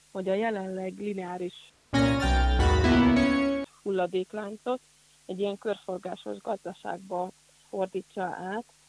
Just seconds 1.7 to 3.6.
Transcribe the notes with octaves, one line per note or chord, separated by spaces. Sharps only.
C2 A#2 C#4 G#5 A#6
B1 G5 F6 A6
D#2 G#2 F#4 B5 A6
C#2 A#3 B3 E4
C#4 C#5 C#7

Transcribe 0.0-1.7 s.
hogy a jelenleg lineáris